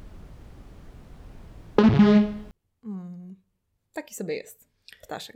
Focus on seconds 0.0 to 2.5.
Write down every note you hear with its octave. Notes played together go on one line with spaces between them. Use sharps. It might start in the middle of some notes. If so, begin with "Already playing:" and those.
G#3
A3
A2
C#3
G#3